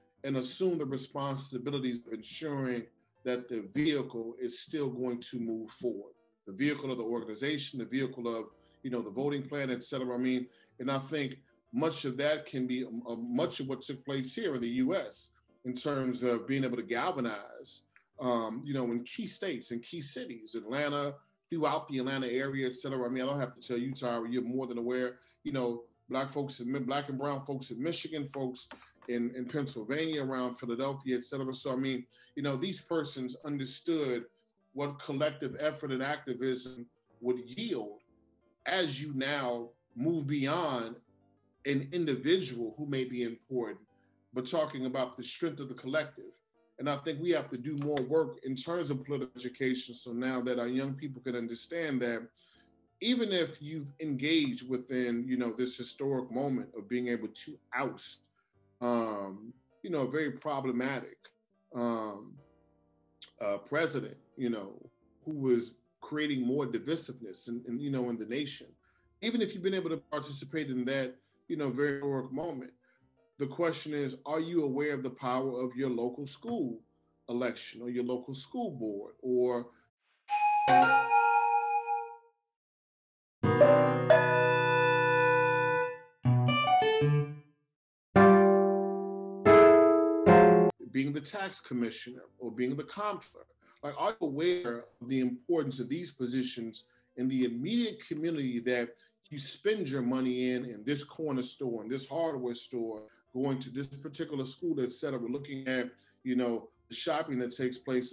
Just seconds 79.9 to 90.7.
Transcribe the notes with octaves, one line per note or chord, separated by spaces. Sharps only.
G#5
C4 F#4
A#4
B2 D#3
C4 D4 D5
B4 D#5 A5
B2
D5
F#5
A4
D3
G3 F4 G4 D5
E4 G#4 A4
F3 F#3 G#3